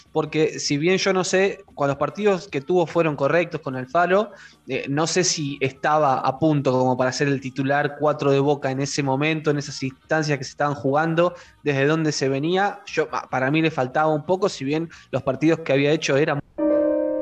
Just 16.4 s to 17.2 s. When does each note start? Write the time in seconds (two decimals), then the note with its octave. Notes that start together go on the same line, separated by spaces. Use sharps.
16.58 D#4 D5
16.70 C5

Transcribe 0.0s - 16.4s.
porque si bien yo no sé, cuando los partidos que tuvo fueron correctos con Alfaro, eh, no sé si estaba a punto como para ser el titular 4 de Boca en ese momento, en esas instancias que se estaban jugando, desde dónde se venía. Yo, para mí le faltaba un poco, si bien los partidos que había hecho eran